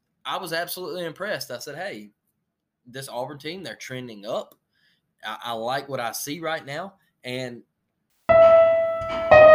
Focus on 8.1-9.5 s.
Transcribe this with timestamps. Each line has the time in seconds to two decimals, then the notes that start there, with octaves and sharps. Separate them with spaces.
8.29 E5
9.31 D#5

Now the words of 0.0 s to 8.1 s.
I was absolutely impressed. I said, hey, this Auburn team, they're trending up I, I like what I see right now. And